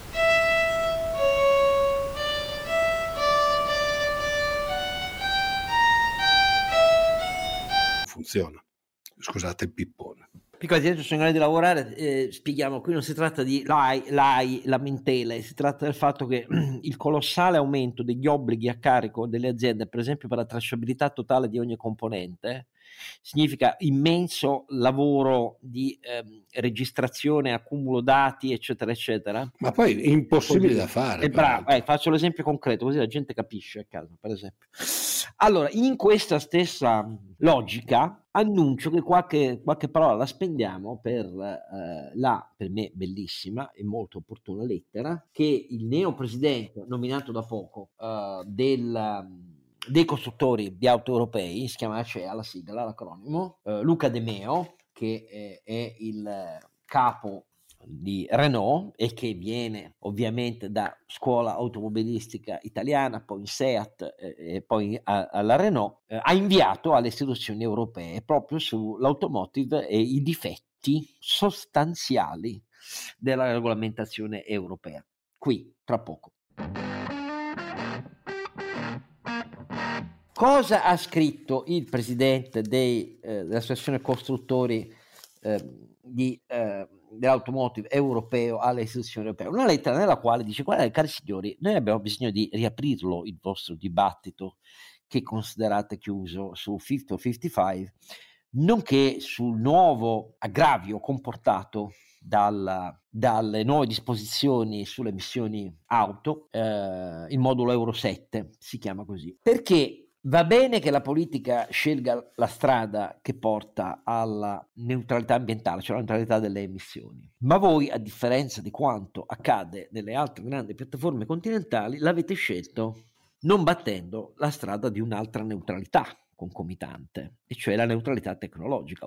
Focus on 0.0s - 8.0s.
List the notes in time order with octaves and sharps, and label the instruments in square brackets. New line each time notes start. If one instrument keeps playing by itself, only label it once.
[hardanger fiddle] E5
C#5
D5
E5
D5
D5
D5
F#5
G5
A#5
G5
E5
F#5
G5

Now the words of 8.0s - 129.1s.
funziona. Scusate il pippone. Piccole aziende sono in grado di lavorare, eh, spieghiamo, qui non si tratta di l'AI, l'AI, lamentele, si tratta del fatto che il colossale aumento degli obblighi a carico delle aziende, per esempio per la tracciabilità totale di ogni componente, significa immenso lavoro di ehm, registrazione, accumulo dati, eccetera, eccetera. Ma poi è impossibile da fare. bravo, eh, faccio l'esempio concreto, così la gente capisce a caso, per esempio. Allora, in questa stessa logica, annuncio che qualche, qualche parola la spendiamo per eh, la, per me, bellissima e molto opportuna lettera che il neo presidente nominato da poco eh, del dei costruttori di auto europei, si chiama ACEA la sigla, l'acronimo, eh, Luca De Meo, che è, è il capo di Renault e che viene ovviamente da scuola automobilistica italiana, poi in Seat eh, e poi a, alla Renault, eh, ha inviato alle istituzioni europee proprio sull'automotive e i difetti sostanziali della regolamentazione europea. Qui, tra poco. Cosa ha scritto il presidente dei, eh, dell'associazione costruttori eh, di, eh, dell'automotive europeo alle istituzioni europee? Una lettera nella quale dice: Guardate, cari signori, noi abbiamo bisogno di riaprirlo il vostro dibattito che considerate chiuso su 50 o 55, nonché sul nuovo aggravio comportato dalla, dalle nuove disposizioni sulle emissioni auto, eh, il modulo Euro 7 si chiama così. Perché Va bene che la politica scelga la strada che porta alla neutralità ambientale, cioè la neutralità delle emissioni, ma voi, a differenza di quanto accade nelle altre grandi piattaforme continentali, l'avete scelto non battendo la strada di un'altra neutralità concomitante, e cioè la neutralità tecnologica.